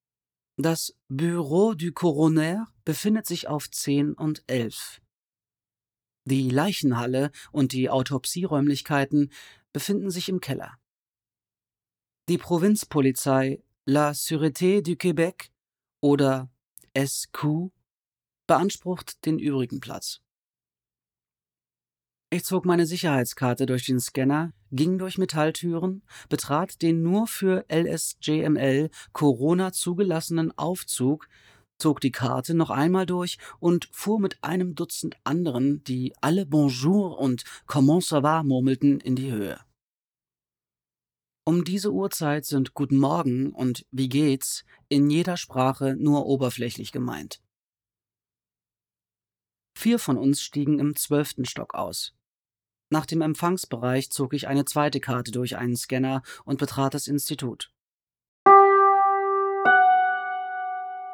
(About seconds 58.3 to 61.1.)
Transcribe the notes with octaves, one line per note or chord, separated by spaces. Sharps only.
G4
F#5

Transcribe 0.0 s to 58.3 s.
Das Bureau du Coroner befindet sich auf 10 und 11. Die Leichenhalle und die Autopsieräumlichkeiten befinden sich im Keller. Die Provinzpolizei La Sûreté du Québec oder SQ beansprucht den übrigen Platz. Ich zog meine Sicherheitskarte durch den Scanner, ging durch Metalltüren, betrat den nur für LSJML Corona zugelassenen Aufzug, zog die Karte noch einmal durch und fuhr mit einem Dutzend anderen, die alle Bonjour und Comment ça va murmelten, in die Höhe. Um diese Uhrzeit sind Guten Morgen und Wie geht's in jeder Sprache nur oberflächlich gemeint. Vier von uns stiegen im zwölften Stock aus. Nach dem Empfangsbereich zog ich eine zweite Karte durch einen Scanner und betrat das Institut.